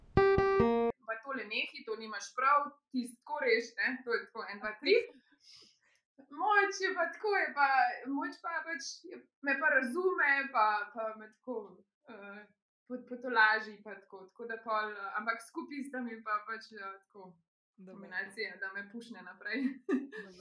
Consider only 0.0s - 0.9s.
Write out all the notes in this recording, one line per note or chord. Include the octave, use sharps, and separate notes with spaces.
G4
G4
A#3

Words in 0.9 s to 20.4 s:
pa tole nehi, to nimaš prav, ti tako reš, ne, to je tako en, dva, tri. Moč je pa tako, je pa, moč pa pač je, me pa razume, pa, pa me tako uh, potolaži, pa tako, tako da pol, uh, ampak skupaj sta mi pa pač uh, tako kombinacija, da me pušne naprej.